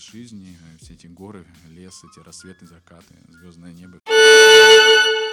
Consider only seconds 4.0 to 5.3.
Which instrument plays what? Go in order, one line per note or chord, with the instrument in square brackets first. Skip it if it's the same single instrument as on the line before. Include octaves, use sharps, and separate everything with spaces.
[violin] A4 F#6